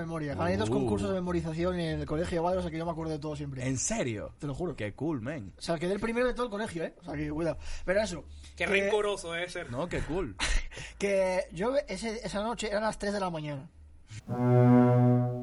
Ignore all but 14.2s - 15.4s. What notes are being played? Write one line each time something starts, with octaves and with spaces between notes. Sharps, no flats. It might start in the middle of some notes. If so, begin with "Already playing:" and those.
B2